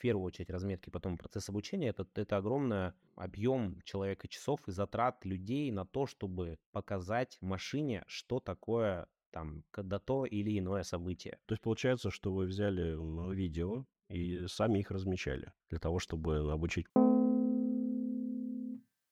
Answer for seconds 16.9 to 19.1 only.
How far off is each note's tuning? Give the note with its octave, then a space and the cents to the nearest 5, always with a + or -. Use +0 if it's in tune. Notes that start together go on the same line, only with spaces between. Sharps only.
A3 +0 C4 -45